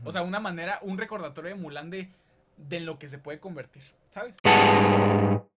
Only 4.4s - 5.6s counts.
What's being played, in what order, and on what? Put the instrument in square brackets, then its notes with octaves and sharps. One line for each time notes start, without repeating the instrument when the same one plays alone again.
[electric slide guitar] G#2 G3 G#4 B4 F#5 A5